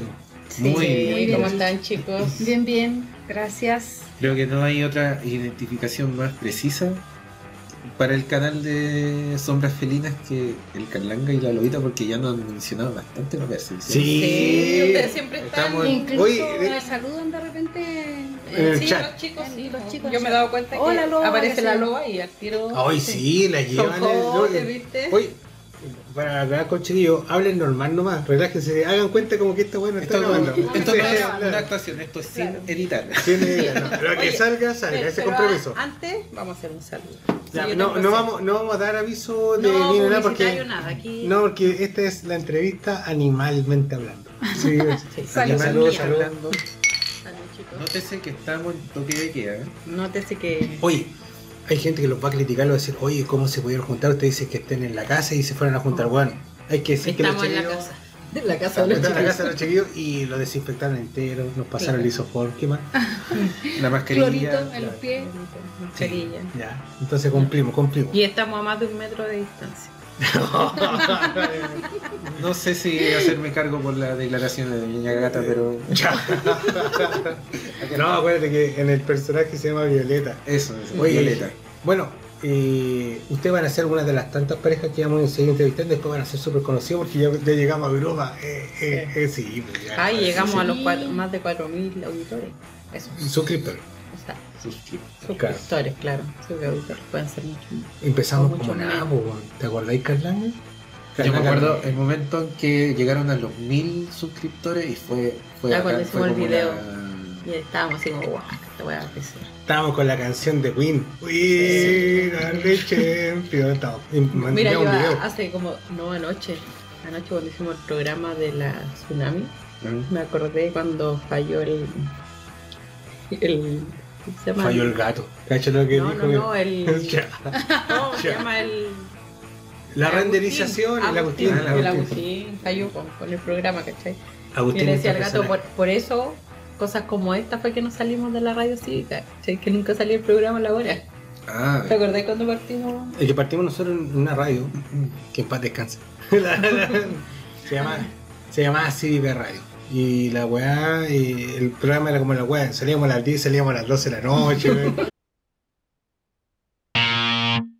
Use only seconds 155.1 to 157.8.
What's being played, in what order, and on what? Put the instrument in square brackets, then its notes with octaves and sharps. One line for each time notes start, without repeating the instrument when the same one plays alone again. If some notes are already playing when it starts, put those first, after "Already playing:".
[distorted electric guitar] A#2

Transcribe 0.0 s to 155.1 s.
no? Sí, Muy bien. ¿Cómo están chicos? Bien, bien, gracias. Creo que no hay otra identificación más precisa para el canal de Sombras Felinas que el Carlanga y la Lobita, porque ya nos han mencionado bastante las veces. Sí. ustedes siempre están. Estamos- Incluso Oye, eh, me saludan de repente. Sí, chat. los chicos, sí, Los chicos, Yo me he sí. dado cuenta Hola, que Loba, aparece que la sí. loba y al tiro. Hoy sí, la llevan. el- jóvenes, ¿viste? Oye, para hablar con chiquillos, hablen normal nomás, relájense, hagan cuenta como que esta bueno está Esto, grabando. esto no es Claro. una actuación, esto es sin editar. Tiene- no, Lo que salga, salga, Pero- ese pero compromiso. a- Antes vamos a hacer un saludo. Ya, Sí, yo no, no, vamos, no vamos a dar aviso de No, ni nada porque. nada, aquí- No, porque esta es la entrevista animalmente hablando. Sí, Sí, saludos, saludos, saludos. hablando. Salud, chicos. Nótese que estamos en toque de queda. ¿eh? Nótese que. Oye, hay gente que los va a criticar, los va a decir, oye, ¿cómo se pudieron juntar? Ustedes dicen que estén en la casa y se fueron a juntar. Bueno, hay que decir que los Estamos en la casa. En la casa de los la casa de los chiquillos y lo desinfectaron entero, nos pasaron el isofor, ¿qué más? La mascarilla. Clorito en los pies. Mascarilla. Ya, entonces cumplimos, cumplimos. Y estamos a más de un metro de distancia. No sé si hacerme cargo por la declaración de Niña Gata, pero no, acuérdate que en el personaje se llama Violeta. eso, Oye, Violeta. Bueno, eh, ustedes van a ser una de las tantas parejas que vamos a seguir entrevistando, después van a ser súper conocidos porque ya, ya llegamos a Europa. Eh, eh, eh, sí, pues ya. Ay, llegamos a sí. los cuatro, más de 4.000 auditores. Eso. Suscriptor. Suscriptores, claro. Suscriptores pueden ser mucho. Empezamos Mucho como nada. ¿te acordáis, Carlanga? Yo me acuerdo el momento en que llegaron a los mil suscriptores y fue, fue, cuando fue hicimos el video. la- Y estábamos así como, guau, weá va a crecer. Estábamos con la canción de champions. Estábamos- y mandé Mira, yo un video. hace como, no anoche, anoche cuando hicimos el programa de la tsunami, ¿Mm? me acordé cuando falló el. el ¿cómo se llama? Falló el gato. ¿Cacho lo que No, dijo? no, no, el. No, se llama el. La Agustín. renderización, el Agustín. Agustín, el el Agustín. Agustín falló con, con el programa, ¿cachai? Agustín Yo le decía al gato, por, por eso, cosas como esta fue que nos salimos de la radio cívica, ¿cachai? Que nunca salió el programa a la hora. Ah, ¿Te acordás cuando partimos? El que partimos nosotros en una radio, que en paz la- se llama se llamaba Cívica Radio. Y la weá, eh, el programa era como la weá, salíamos a las 10, salíamos a las 12 de la noche.